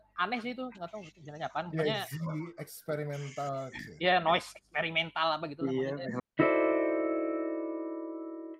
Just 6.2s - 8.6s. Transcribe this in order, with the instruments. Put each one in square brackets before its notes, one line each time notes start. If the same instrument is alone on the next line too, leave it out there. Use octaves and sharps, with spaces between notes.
[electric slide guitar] D#4 E4 F#4 A4 C5 D5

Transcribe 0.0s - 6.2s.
aneh sih itu, nggak tahu genrenya apaan. Ya, Pokoknya si eksperimental. ya noise eksperimental apa gitu lah. Iya, pokoknya.